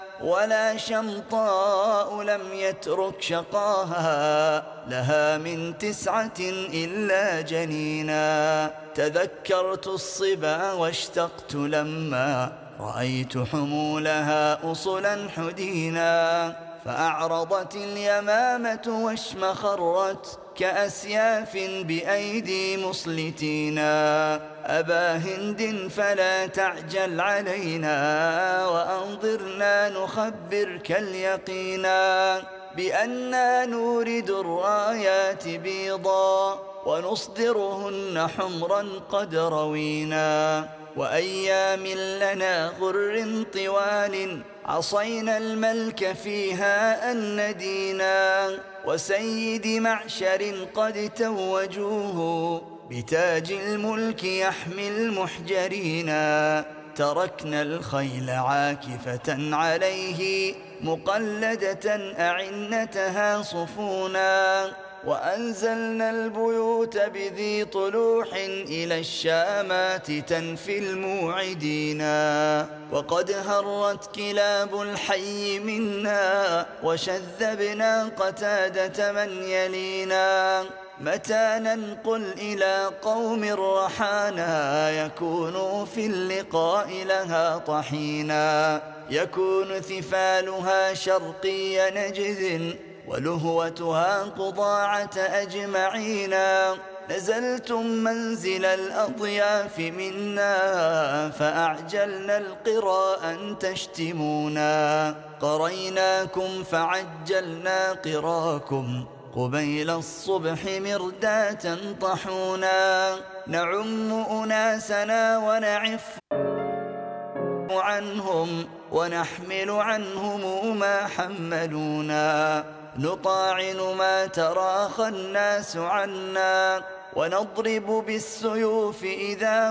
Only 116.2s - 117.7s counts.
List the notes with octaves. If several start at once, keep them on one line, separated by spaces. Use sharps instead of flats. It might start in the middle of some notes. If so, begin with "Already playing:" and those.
C#3 F#3 A3 D5
F5
C#3 F3 G#3 C#5